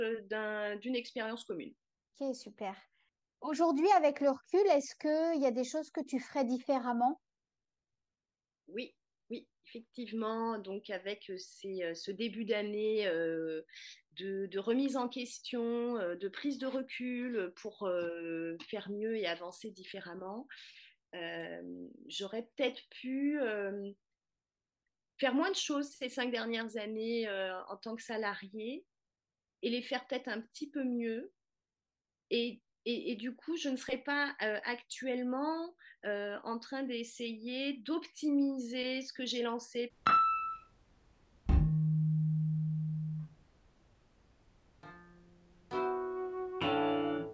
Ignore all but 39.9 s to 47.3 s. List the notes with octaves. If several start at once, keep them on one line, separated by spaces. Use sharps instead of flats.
E6
D#3 C4
F3
B3 E4 F#4 C5
A2 E3 A3 C#4 D4 F5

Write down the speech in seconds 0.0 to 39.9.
euh, d'une expérience commune. Ok, super. Aujourd'hui, avec le recul, est-ce qu'il y a des choses que tu ferais différemment? Oui, oui, effectivement. Donc, avec ce début d'année de, remise en question, de prise de recul pour faire mieux et avancer différemment, j'aurais peut-être pu faire moins de choses ces cinq dernières années euh, en tant que salarié et les faire peut-être un petit peu mieux. Et, et, du coup, je ne serais pas euh, actuellement euh, en train d'essayer d'optimiser ce que j'ai lancé